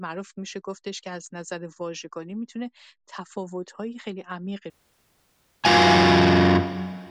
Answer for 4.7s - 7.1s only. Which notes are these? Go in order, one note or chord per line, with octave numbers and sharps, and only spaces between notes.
F#2 F#3 F4 G#5